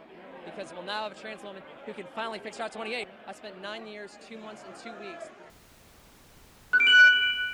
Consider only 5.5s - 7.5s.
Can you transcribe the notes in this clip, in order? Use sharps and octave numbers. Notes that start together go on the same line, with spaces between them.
F#6
D7
F#7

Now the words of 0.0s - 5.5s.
Because we'll now have a trans woman who can finally fix Route 28. I spent nine years, two months, and two weeks